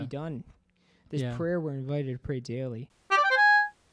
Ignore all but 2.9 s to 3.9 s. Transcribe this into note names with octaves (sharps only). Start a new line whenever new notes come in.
G4
D5
G5
C5
G#5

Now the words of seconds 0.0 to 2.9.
be done. This Yeah. prayer we're invited to pray daily.